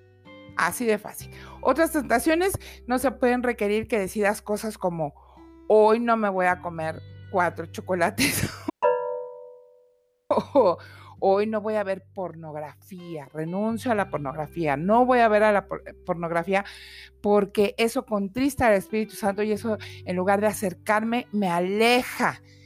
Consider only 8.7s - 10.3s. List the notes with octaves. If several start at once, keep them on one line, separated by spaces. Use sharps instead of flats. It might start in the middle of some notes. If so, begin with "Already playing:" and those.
B4 D5 D#5 A#5 B5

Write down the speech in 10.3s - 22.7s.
o hoy no voy a ver pornografía, renuncio a la pornografía, no voy a ver a la pornografía porque eso contrista al Espíritu Santo y eso en lugar de acercarme me aleja